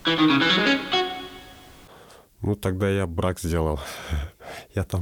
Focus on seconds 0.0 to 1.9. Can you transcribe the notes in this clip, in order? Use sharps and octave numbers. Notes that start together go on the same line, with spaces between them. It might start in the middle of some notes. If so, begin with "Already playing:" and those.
E3
D#3
C#3
E3
F#3
G#3
C#4
F#4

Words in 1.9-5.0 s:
Ну, тогда я брак сделал. Я там